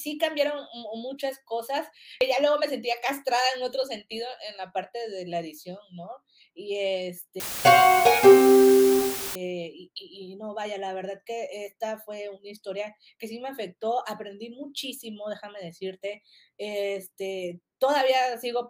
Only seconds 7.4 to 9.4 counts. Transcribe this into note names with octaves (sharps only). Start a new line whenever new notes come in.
F#4 C5 F5 F#5
A#4 F#5 G#5
C4 G4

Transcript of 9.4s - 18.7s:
y, y, no, vaya, la verdad que esta fue una historia que sí me afectó, aprendí muchísimo, déjame decirte, este, todavía sigo